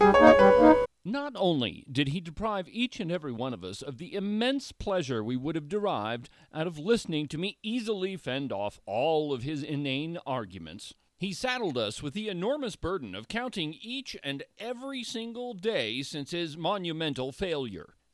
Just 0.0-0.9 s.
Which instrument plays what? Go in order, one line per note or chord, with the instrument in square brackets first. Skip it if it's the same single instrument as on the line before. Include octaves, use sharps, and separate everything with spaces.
[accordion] G3 [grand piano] G#4
[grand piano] C#5
[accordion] A#3 D#4
[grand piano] C#5
[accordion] G3 [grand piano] B4
[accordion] A#3 D#4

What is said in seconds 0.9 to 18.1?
Not only did he deprive each and every one of us of the immense pleasure we would have derived out of listening to me easily fend off all of his inane arguments, he saddled us with the enormous burden of counting each and every single day since his monumental failure.